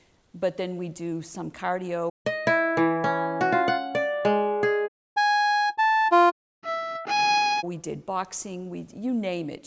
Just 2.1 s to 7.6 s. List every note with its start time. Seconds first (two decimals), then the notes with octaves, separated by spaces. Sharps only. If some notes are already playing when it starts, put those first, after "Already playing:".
2.26 D#5
2.47 E4
2.77 E3
3.04 C#4
3.41 F#4
3.52 F4
3.68 F#5
3.95 D5
4.25 G#3
4.63 G#4
5.17 G#5
5.78 A5
6.12 F4
6.65 E5
7.07 G#5